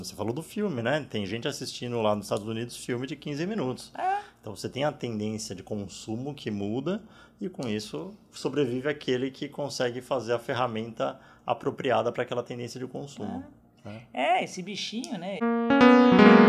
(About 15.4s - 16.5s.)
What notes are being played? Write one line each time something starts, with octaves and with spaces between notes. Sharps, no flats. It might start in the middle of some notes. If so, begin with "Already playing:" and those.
Already playing: A#3
C#4
B3
F#3
G#3
A#3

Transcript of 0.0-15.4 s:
Você falou do filme, né? Tem gente assistindo lá nos Estados Unidos filme de 15 minutos. É. Então você tem a tendência de consumo que muda e com isso sobrevive aquele que consegue fazer a ferramenta apropriada para aquela tendência de consumo. É. É. é, esse bichinho, né?